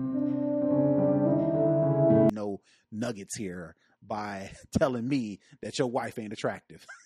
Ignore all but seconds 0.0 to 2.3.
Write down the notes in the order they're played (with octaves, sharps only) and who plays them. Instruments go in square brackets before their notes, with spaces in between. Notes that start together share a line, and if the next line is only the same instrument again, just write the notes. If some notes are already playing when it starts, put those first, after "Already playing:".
Already playing: [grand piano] C3 C4
[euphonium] D4
[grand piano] C4
C#3 C#4
G3 G4
[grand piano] D#3 D#4 [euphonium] E4
[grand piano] D3 D4
C#3 C#4
A2 A3